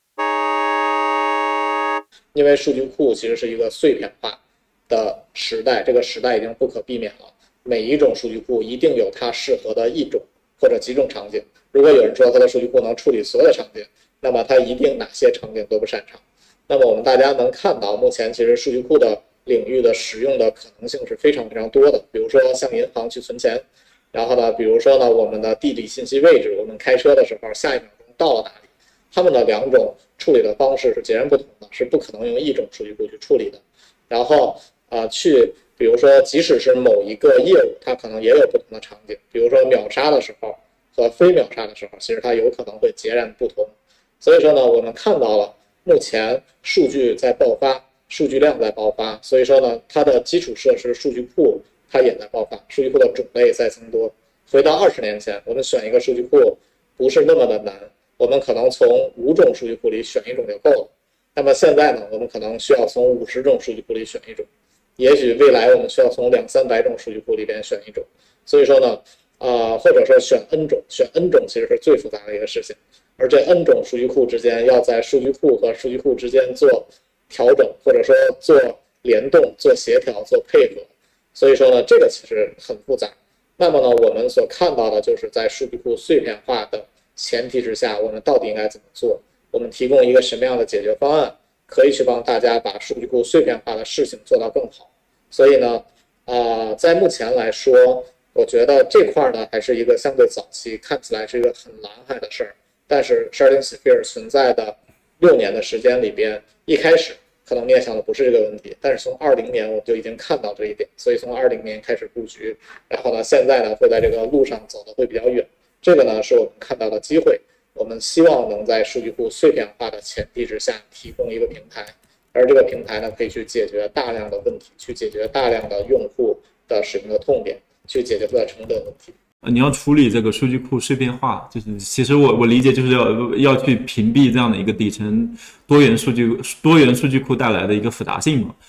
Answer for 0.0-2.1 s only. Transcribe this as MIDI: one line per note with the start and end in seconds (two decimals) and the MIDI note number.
0.18 1.97 63
0.18 1.97 68
0.18 1.97 73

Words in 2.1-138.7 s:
因为数据库其实是一个碎片化的时代，这个时代已经不可避免了。每一种数据库一定有它适合的一种。或者几种场景，如果有人说它的数据库能处理所有的场景，那么它一定哪些场景都不擅长。那么我们大家能看到，目前其实数据库的领域的使用的可能性是非常非常多的。比如说向银行去存钱，然后呢，比如说呢，我们的地理信息位置，我们开车的时候下一秒到了哪里，它们的两种处理的方式是截然不同的，是不可能用一种数据库去处理的。然后啊，去。比如说，即使是某一个业务，它可能也有不同的场景。比如说秒杀的时候和非秒杀的时候，其实它有可能会截然不同。所以说呢，我们看到了目前数据在爆发，数据量在爆发。所以说呢，它的基础设施数据库它也在爆发，数据库的种类在增多。回到二十年前，我们选一个数据库不是那么的难，我们可能从五种数据库里选一种就够了。那么现在呢，我们可能需要从五十种数据库里选一种。也许未来我们需要从两三百种数据库里边选一种，所以说呢，啊，或者说选 N 种，选 N 种其实是最复杂的一个事情，而这 N 种数据库之间要在数据库和数据库之间做 调整，或者说做联动、做协调、做配合，所以说呢，这个其实很复杂。那么呢，我们所看到的就是在数据库碎片化的前提之下，我们到底应该怎么做？我们提供一个什么样的解决方案？可以去帮大家把数据库碎片化的事情做到更好，所以呢，啊，在目前来说，我觉得这块呢还是一个相对早期，看起来是一个很蓝海的事儿。但是 Sharding Sphere 存在的 六年的时间里边，一开始可能面向的不是这个问题，但是从二零年我就已经看到这一点，所以从二零年开始布局，然后呢，现在呢会在这个路上走的会比较远，这个呢是我们看到的机会。我们希望能在数据库碎片化的前提之下提供一个平台，而这个平台呢，可以去解决大量的问题，去解决大量的用户的使用的痛点，去解决它的成本问题。呃，你要处理这个数据库碎片化，就是其实我我理解就是要要去屏蔽这样的一个底层多元数据多元数据库带来的一个复杂性嘛？